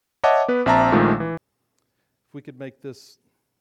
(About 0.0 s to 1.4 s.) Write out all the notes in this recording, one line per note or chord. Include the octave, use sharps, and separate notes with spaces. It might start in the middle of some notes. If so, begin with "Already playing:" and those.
C#5 D#5 E5 F#5 A5 D6
B3 B4
A#1 C4 E5 A5 A#5
A#1 A#2 D#3 F3 G#3 A3
E3